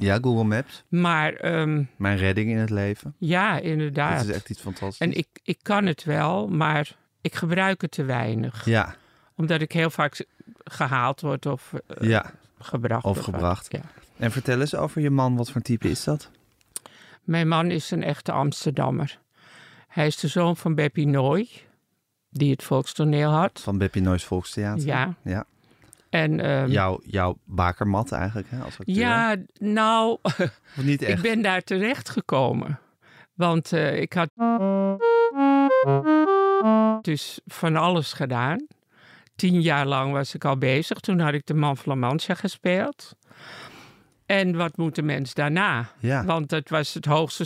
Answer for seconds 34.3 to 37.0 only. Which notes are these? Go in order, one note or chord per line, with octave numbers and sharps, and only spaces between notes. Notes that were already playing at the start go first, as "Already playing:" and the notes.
A#3
G3
A#4
C#4
C5
C#3
D#4
G4
A3